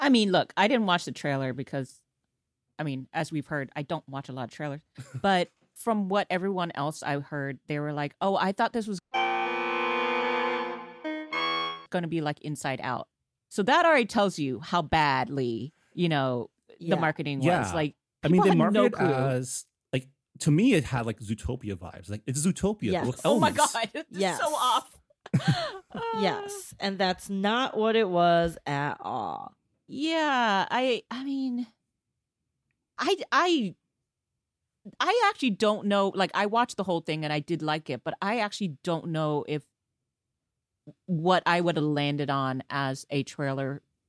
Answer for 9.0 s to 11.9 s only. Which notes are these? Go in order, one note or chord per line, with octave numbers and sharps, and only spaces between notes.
A#2 F3 C4 G5
B3
D#4
E2 C#6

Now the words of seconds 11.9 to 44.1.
going to be like Inside Out." So that already tells you how badly you know the marketing Yeah. was. Like, I mean, they people had marketed no it as like to me, it had like Zootopia vibes. Like it's Zootopia Yes. Oh my god, it's Yes. so off. Yes, and that's not what it was at all. Yeah, I I mean I I I actually don't know like I watched the whole thing and I did like it, but I actually don't know if what I would have landed on as a trailer